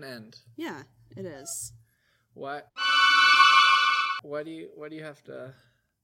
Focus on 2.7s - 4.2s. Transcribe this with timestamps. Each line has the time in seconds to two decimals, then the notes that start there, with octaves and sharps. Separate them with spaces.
2.83 C#6 D6 E6 F#6